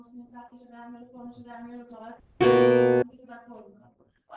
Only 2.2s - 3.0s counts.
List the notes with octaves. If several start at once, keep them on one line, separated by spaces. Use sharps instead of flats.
B2 A#3 F#4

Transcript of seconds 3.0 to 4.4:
می‌کشه بعد و